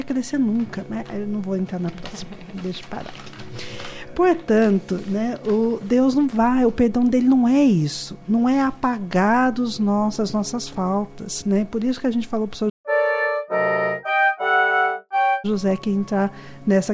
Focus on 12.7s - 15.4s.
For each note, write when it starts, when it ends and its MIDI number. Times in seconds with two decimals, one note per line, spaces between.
12.87 13.38 69
12.87 13.38 70
12.87 13.38 73
12.87 13.38 74
13.50 13.93 38
13.50 13.93 48
13.50 13.93 54
13.50 13.93 69
13.50 13.93 70
13.50 13.93 75
14.05 14.29 75
14.05 14.29 79
14.40 14.94 55
14.40 14.94 67
14.40 14.94 69
14.40 14.94 76
14.40 14.94 78
15.13 15.34 73
15.13 15.34 79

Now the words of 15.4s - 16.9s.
José que entrar nessa